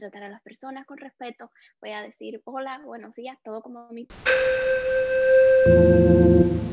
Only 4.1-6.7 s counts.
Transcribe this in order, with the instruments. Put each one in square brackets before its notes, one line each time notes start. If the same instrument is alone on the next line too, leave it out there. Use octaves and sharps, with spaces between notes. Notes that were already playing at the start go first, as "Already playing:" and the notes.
[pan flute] C5
[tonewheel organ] E2 A2 F3